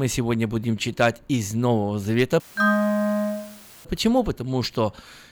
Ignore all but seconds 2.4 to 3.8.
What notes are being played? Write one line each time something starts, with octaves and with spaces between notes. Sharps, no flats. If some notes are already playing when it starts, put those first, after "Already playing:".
G#3 D#6 G6